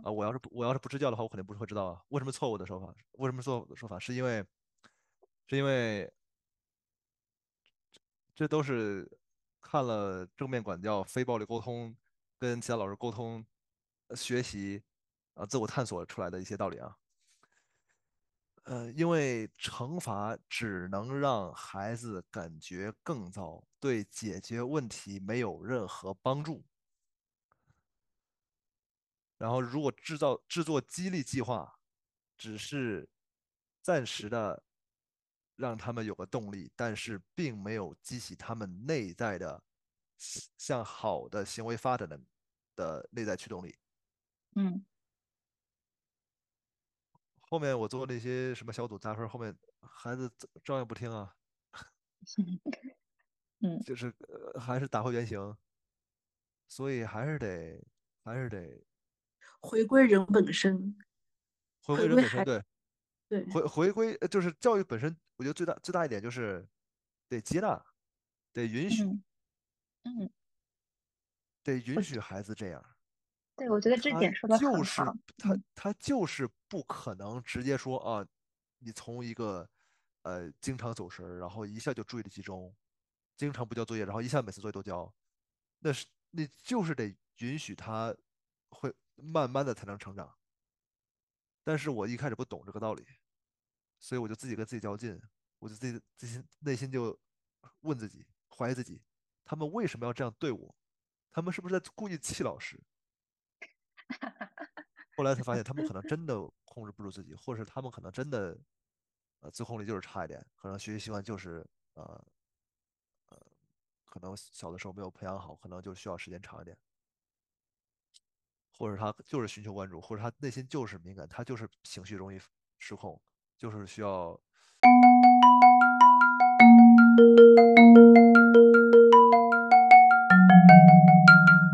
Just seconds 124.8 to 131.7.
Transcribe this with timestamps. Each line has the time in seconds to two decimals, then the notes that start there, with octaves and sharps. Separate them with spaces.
124.83 B3 F#5
125.03 F#5
125.23 F#5
125.43 B5
125.62 F#5
125.81 F6
126.01 B5
126.21 F6
126.40 F#5
126.60 A#3 F#5
126.78 F#5
126.98 F6
127.18 A#4
127.38 A#4
127.57 F5
127.77 A#3 F5
127.96 A#4
128.16 F5
128.35 F6
128.54 A#4
128.74 F6
128.93 A#4
129.13 B5
129.33 F5
129.52 F6
129.72 F#5
129.91 F#5
130.11 F6
130.30 F#3 F6
130.50 F3 F#5
130.69 D#3 F#5
130.88 F#5
131.08 F#5
131.28 F6
131.47 F6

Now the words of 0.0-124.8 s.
啊，我要是不我要是不支教的话，我肯定不是会知道啊。为什么错误的说法？为什么错误的说法？是因为是因为这都是看了正面管教、非暴力沟通、跟其他老师沟通、学习啊、自我探索出来的一些道理啊。呃，因为惩罚只能让孩子感觉更糟，对解决问题没有任何帮助。然后，如果制造制作激励计划，只是暂时的让他们有个动力，但是并没有激起他们内在的向好的行为发展的的内在驱动力。嗯。后面我做那些什么小组加分，后面孩子照照样不听啊，嗯。就是呃还是打回原形，所以还是得还是得回归人本身，回归人本身，对，对，回回归呃就是教育本身，我觉得最大最大一点就是得接纳，得允许，嗯嗯，得允许孩子这样。对我觉得这点说的就是很好。他嗯他就是不可能直接说啊，你从一个呃经常走神儿，然后一下就注意力集中，经常不交作业，然后一下每次作业都交，那是你就是得允许他会慢慢的才能成长。但是我一开始不懂这个道理，所以我就自己跟自己较劲，我就自己自己内心就问自己，怀疑自己，他们为什么要这样对我？他们是不是在故意气老师？后来才发现，他们可能真的控制不住自己，或者是他们可能真的，呃，自控力就是差一点，可能学习习惯就是呃呃，可能小的时候没有培养好，可能就需要时间长一点，或者他就是寻求关注，或者他内心就是敏感，他就是情绪容易失控，就是需要